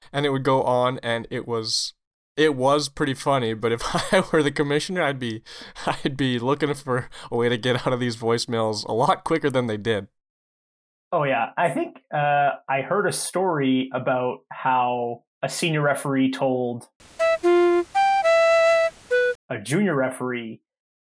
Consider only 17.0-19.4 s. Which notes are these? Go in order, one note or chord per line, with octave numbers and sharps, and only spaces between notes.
E5
F4
G5
E5
B4